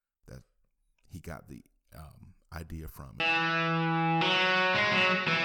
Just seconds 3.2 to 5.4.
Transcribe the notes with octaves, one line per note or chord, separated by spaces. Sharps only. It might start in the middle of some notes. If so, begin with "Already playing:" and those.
Already playing: E3
F#3
G#3
F#3
E3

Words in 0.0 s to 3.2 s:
that he got the um, idea from.